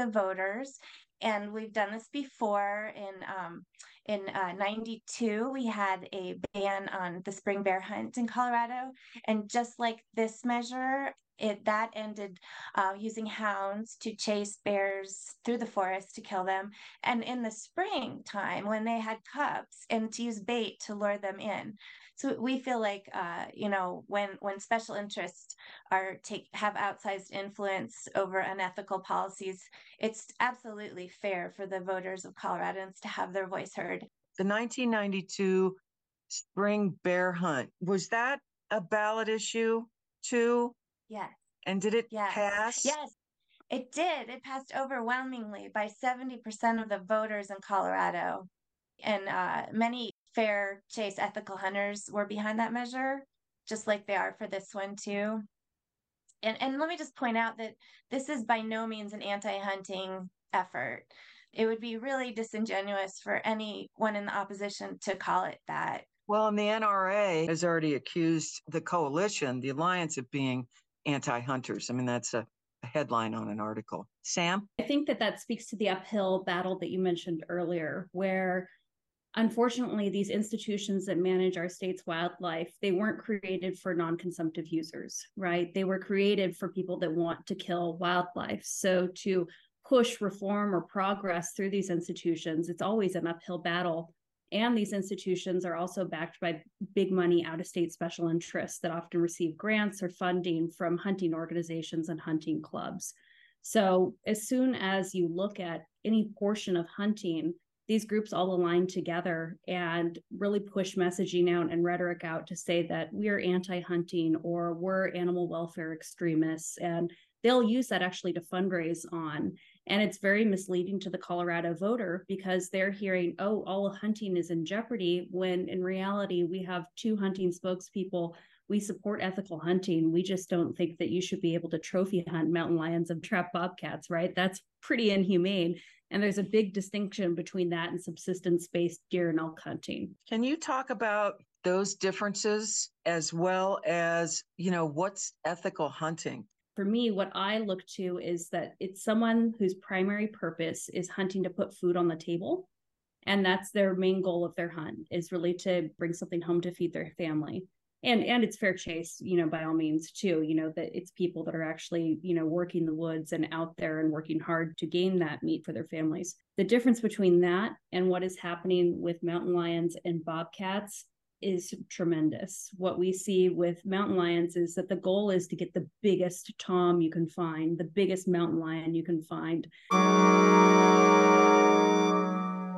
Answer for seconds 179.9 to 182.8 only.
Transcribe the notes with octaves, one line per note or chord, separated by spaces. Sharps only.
F#3 G#3 D#4 A#4 C#6 D6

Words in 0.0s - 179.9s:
the voters and we've done this before in um, in uh, 92 we had a ban on the spring bear hunt in colorado. And just like this measure it that ended uh, using hounds to chase bears through the forest to kill them. And in the springtime when they had cubs and to use bait to lure them in. So we feel like uh, you know when when special interests are take have outsized influence over unethical policies it's absolutely fair for the voters of coloradans to have their voice heard. The 1992 spring bear hunt was that a ballot issue too Yes. And did it yes. pass? Yes, it did. It passed overwhelmingly by 70% of the voters in Colorado. And uh, many fair chase ethical hunters were behind that measure, just like they are for this one, too. And, and let me just point out that this is by no means an anti hunting effort. It would be really disingenuous for anyone in the opposition to call it that. Well, and the NRA has already accused the coalition, the alliance, of being anti hunters. I mean, that's a, a headline on an article. Sam? I think that that speaks to the uphill battle that you mentioned earlier, where unfortunately these institutions that manage our state's wildlife they weren't created for non-consumptive users right they were created for people that want to kill wildlife so to push reform or progress through these institutions it's always an uphill battle and these institutions are also backed by big money out of state special interests that often receive grants or funding from hunting organizations and hunting clubs. So, as soon as you look at any portion of hunting, these groups all align together and really push messaging out and rhetoric out to say that we're anti hunting or we're animal welfare extremists. And they'll use that actually to fundraise on. And it's very misleading to the Colorado voter because they're hearing, oh, all hunting is in jeopardy, when in reality, we have two hunting spokespeople. We support ethical hunting. We just don't think that you should be able to trophy hunt mountain lions and trap bobcats, right? That's pretty inhumane. And there's a big distinction between that and subsistence based deer and elk hunting. Can you talk about those differences as well as, you know, what's ethical hunting? For me, what I look to is that it's someone whose primary purpose is hunting to put food on the table. And that's their main goal of their hunt is really to bring something home to feed their family. And and it's fair chase, you know, by all means too, you know, that it's people that are actually, you know, working the woods and out there and working hard to gain that meat for their families. The difference between that and what is happening with mountain lions and bobcats is tremendous. What we see with mountain lions is that the goal is to get the biggest tom you can find, the biggest mountain lion you can find.